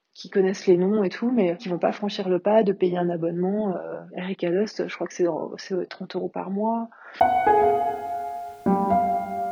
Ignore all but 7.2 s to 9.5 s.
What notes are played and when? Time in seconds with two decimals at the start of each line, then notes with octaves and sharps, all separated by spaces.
7.21 F#5
7.47 G#4
7.62 F5
8.66 G3
8.90 F5